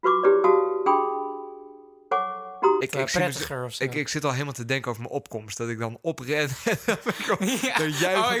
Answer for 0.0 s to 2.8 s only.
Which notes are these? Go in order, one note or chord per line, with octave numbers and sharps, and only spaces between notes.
F4 F#4 B4 C#6 D6
E4 G4 G#4 B4 C#5 D5
F#4 G4 F5 A5 D#6
D4 G#4 G5 B5 C6 D#6
A4 C#5 F#5 G#5 C#6 D6
D#4 F#4 G4 A#5 C6 D#6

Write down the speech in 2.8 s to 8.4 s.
Ik- eh, ik prettiger of zo. Ik, ik zit al helemaal te denken over mijn opkomst. Dat ik dan opren Ja. dan juichend